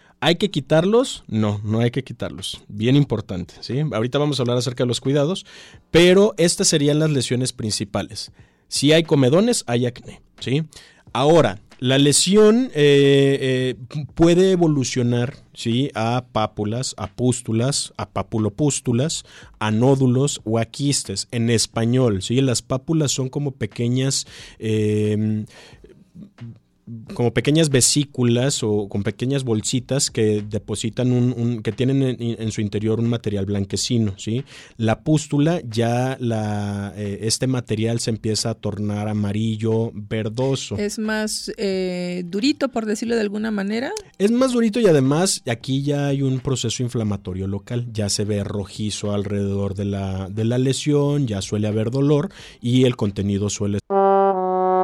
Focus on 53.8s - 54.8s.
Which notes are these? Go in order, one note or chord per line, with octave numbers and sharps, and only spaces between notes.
G3
F#3